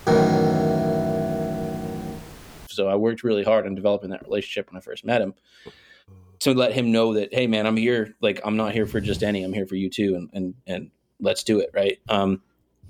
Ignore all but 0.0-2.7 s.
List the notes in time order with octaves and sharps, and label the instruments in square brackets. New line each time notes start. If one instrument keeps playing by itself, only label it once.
[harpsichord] F#2 A2 D#3 E3